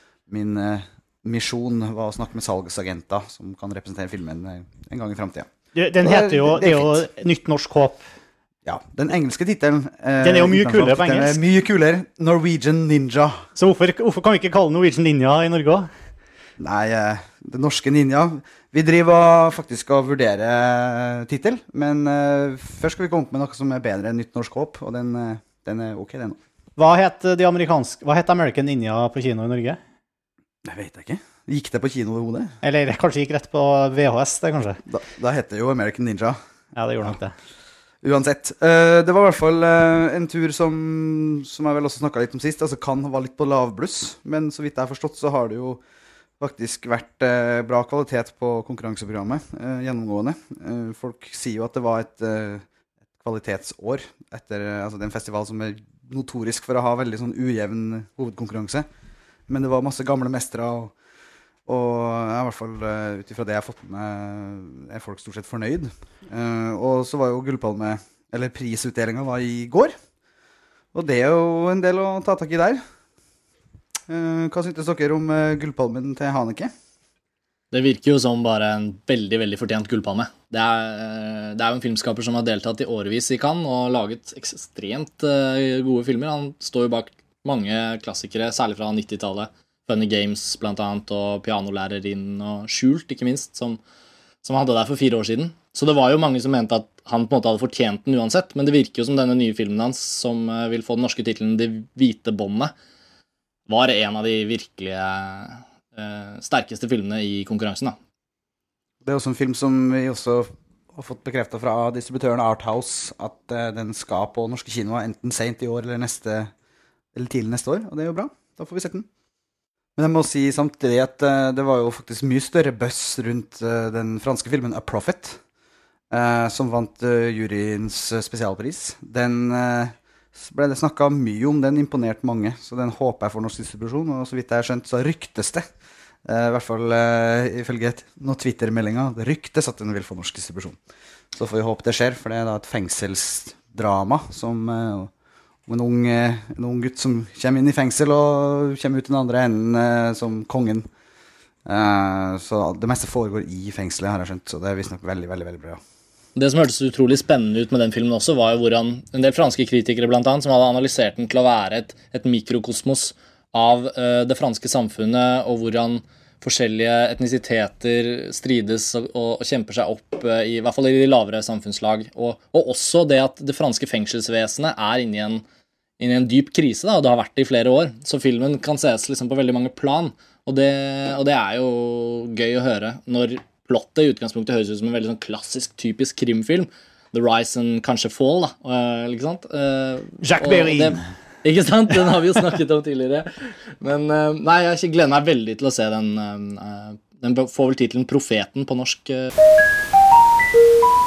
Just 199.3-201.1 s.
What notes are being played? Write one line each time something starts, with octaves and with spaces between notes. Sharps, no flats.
D#5
G#6
G5
A#5
B6
A#4
B5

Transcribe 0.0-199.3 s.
min eh, misjon, var å snakke med salgsagenter som kan representere filmen eh, en gang i framtida. Den er- heter jo, det det er er jo Nytt norsk håp. Ja, Den engelske tittelen eh, Den er jo mye kulere på den er. Mye kulere. Norwegian Ninja. Så hvorfor, hvorfor kan vi ikke kalle Norwegian Ninja i Norge òg? Nei, eh, det norske ninja. Vi driver faktisk og vurderer tittel, men eh, først skal vi komme opp med noe som er bedre enn Nytt norsk håp, og den, eh, den er ok, den. Hva het de amerikanske Hva het American Ninja på kino i Norge? Det vet jeg ikke. Gikk det på kino i hodet? Eller kanskje gikk rett på VHS, det, kanskje? Da, da heter det jo American Ninja. Ja, det gjorde nok det. Uansett. eh, det var i hvert fall eh, en tur som, som jeg vel også snakka litt om sist. Altså kan være litt på lavbluss, men så vidt jeg har forstått, så har det jo faktisk vært eh, bra kvalitet på konkurranseprogrammet gjennomgående. Folk sier jo at det var et, kvalitetsår etter altså det er en festival som er notorisk for å ha veldig sånn ujevn hovedkonkurranse. Men det var masse gamle mestere, og, og i hvert fall uh, ut ifra det jeg har fått med er folk stort sett fornøyd. Eh, og så var jo gullpalme, eller prisutdelinga, var i går. Og det er jo en del å ta tak i der. Eh, hva syntes dere om eh, gullpalmen til Haneke? Det virker jo som bare en veldig veldig fortjent gullpalme. Det er, eh, det er jo en filmskaper som har deltatt i årevis i Cannes og laget ekstremt eh, gode filmer. Han står jo bak mange klassikere, særlig fra 90-tallet. Funny Games blant annet, og Pianolærerinnen og Skjult, ikke minst, som, som hadde der for fire år siden. Så det var jo mange som mente at han på en måte hadde fortjent den uansett, men det virker jo som denne nye filmen hans, som eh, vil få den norske tittelen Det hvite båndet, var en av de virkelige eh, sterkeste filmene i konkurransen. da. Det er også en film som vi også har fått bekrefta fra distributøren Arthouse at eh, den skal på norske kinoer enten seint i år eller, neste, eller tidlig neste år, og det er jo bra. Da får vi sett den. Men jeg må si samtidig at eh, det var jo faktisk mye større buzz rundt eh, den franske filmen A Profit, eh, som vant juryens spesialpris. Den ble det snakka mye om, den imponerte mange, så den håper jeg får norsk distribusjon. Og så vidt jeg har skjønt, så ryktes det, i hvert fall ifølge noen Twitter-meldinger, det ryktes at den vil få norsk distribusjon. Så får vi håpe det skjer, for det er da et fengselsdrama som om en ung, eh, en ung gutt som kommer inn i fengsel og kommer ut den andre enden eh, som kongen. Eh, så det meste foregår i fengselet, har jeg skjønt, så det er visstnok veldig, veldig, veldig bra. Det som hørtes utrolig spennende ut med den filmen også, var jo hvordan en del franske kritikere blant annet, som hadde analysert den til å være et, et mikrokosmos av uh, det franske samfunnet, og hvordan forskjellige etnisiteter strides og, og, og kjemper seg opp, uh, i, i hvert fall i de lavere samfunnslag. Og, og også det at det franske fengselsvesenet er inne i en, inne i en dyp krise, da, og det har vært det i flere år. Så filmen kan ses liksom på veldig mange plan, og det, og det er jo gøy å høre når plottet i utgangspunktet høres ut som en veldig sånn klassisk, typisk krimfilm. The Rise and kanskje Fall, da. eh, ikke sant? Uh, Jacques og Ikke sant? Den har vi jo snakket om tidligere. Men uh, nei, jeg gleder meg veldig til å se den. Den får vel tittelen Profeten på norsk,